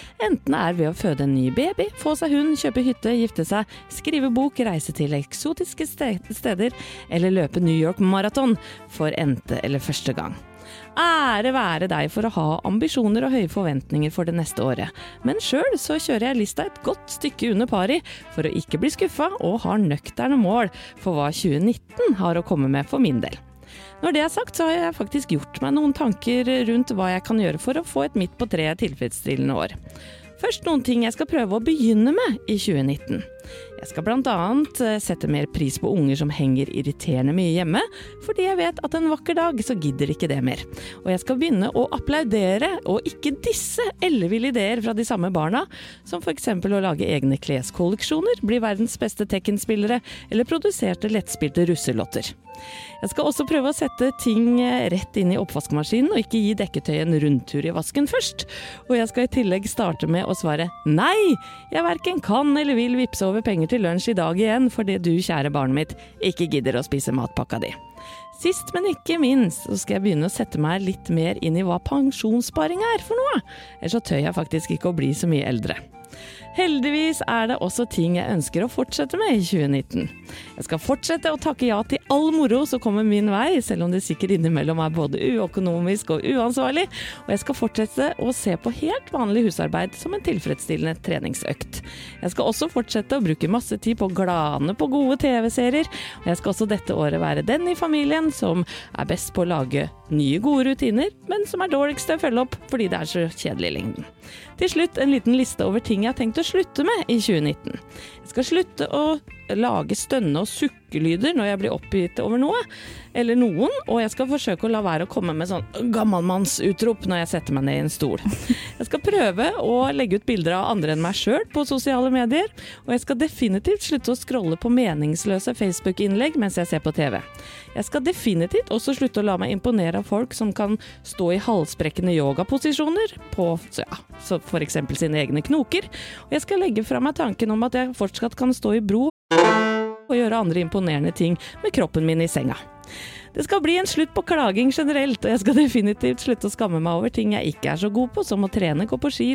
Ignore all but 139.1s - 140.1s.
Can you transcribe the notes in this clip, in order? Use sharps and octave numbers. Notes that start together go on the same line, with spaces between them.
E3
F3
A3